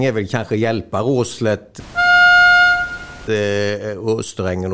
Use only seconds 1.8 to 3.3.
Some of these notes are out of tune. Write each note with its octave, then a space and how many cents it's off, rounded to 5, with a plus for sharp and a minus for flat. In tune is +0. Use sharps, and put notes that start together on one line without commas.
F5 +35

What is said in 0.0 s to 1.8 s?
är väl kanske hjälpa Råslet